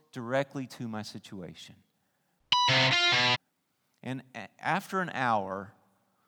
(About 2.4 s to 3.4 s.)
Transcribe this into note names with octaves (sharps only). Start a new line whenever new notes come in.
B5
C3 B3
F4
B2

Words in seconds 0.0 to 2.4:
directly to my situation.